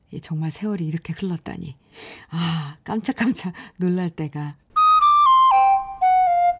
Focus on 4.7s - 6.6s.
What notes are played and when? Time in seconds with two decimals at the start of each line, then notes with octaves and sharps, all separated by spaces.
4.76 D#6
5.01 D6
5.26 C6
5.51 G5
6.02 F#5
6.27 F5